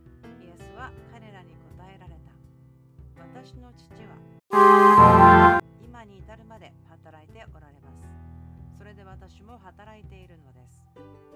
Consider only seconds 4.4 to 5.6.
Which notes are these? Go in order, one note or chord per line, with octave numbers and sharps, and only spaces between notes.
G#3 G4 C6
F2 B2 G3 A3
F4 G5